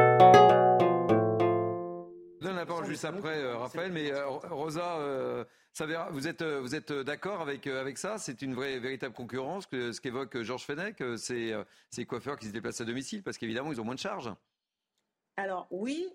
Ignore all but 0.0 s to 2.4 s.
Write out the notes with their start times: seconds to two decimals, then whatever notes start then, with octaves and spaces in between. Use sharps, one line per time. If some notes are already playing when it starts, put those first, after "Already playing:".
Already playing: B2 A4
0.20 F#3
0.34 G#4
0.49 B2
0.80 F3
1.09 A2
1.40 F3